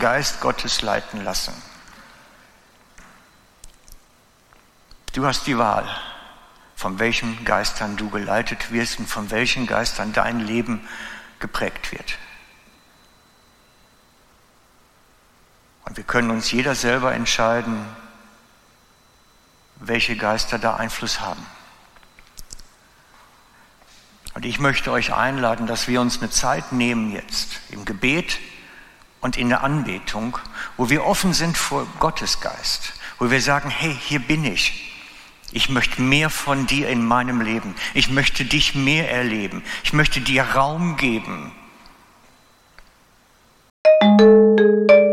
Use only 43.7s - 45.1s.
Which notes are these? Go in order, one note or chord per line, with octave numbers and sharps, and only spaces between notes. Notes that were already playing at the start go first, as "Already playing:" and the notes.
D#5
G#3
A4
G#4
D5